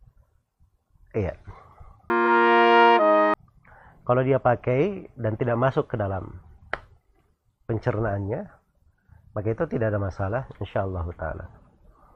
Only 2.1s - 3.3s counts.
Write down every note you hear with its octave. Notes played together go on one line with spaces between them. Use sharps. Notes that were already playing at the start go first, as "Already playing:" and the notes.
Already playing: A#3 F4
A#4
G#3 D#4 D#5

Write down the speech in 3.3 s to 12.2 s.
Kalau dia pakai dan tidak masuk ke dalam pencernaannya, maka itu tidak ada masalah insyaallah taala.